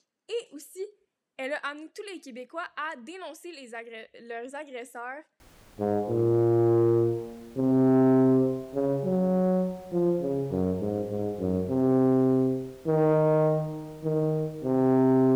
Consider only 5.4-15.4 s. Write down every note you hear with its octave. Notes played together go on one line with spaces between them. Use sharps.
G#2
A#2
C3
C#3
F#3
F3
C#3
F#2
G#2
G#2
F#2
C3
D#3
D#3
C3